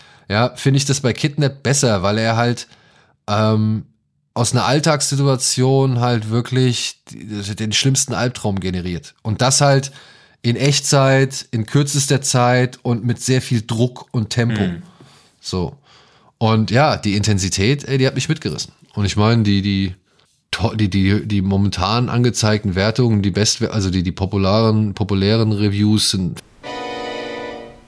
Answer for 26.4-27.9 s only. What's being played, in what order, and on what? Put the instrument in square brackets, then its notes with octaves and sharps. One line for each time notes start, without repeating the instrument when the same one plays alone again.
[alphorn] A#2 [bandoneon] C#3 [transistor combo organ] D4 B4 [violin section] D#5 F#5 B5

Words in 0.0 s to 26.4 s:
ja, finde ich das bei Kidnap besser, weil er halt ähm, aus einer Alltagssituation halt wirklich den schlimmsten Albtraum generiert. Und das halt in Echtzeit, in kürzester Zeit und mit sehr viel Druck und Tempo. Mhm. So. Und ja, die Intensität, ey, die hat mich mitgerissen. Und ich meine, die, die, die, die, die momentan angezeigten Wertungen, die best, also die, die popularen, populären Reviews sind